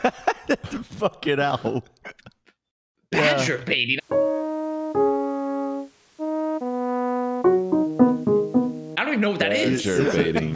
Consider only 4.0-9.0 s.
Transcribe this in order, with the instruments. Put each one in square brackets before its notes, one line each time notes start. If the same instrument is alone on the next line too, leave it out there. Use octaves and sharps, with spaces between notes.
[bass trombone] D#4 [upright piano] C#5
[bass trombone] C#4 [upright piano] G#4
[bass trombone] D#4
B3
[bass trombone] F#3 [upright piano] F#4
[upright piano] D#4
[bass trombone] D#3
[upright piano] B3
[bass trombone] D#3 [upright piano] G#3
[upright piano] B3